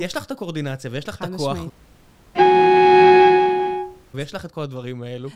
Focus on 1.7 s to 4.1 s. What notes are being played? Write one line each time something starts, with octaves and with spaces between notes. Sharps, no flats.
F#4 G#5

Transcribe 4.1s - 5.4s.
ויש לך את כל הדברים האלו.